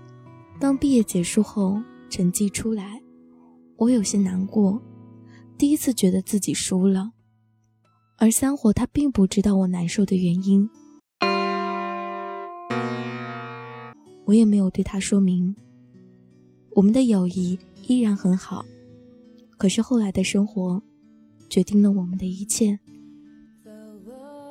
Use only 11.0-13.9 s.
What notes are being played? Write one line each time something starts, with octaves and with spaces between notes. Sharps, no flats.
G3 F4
B2 A#3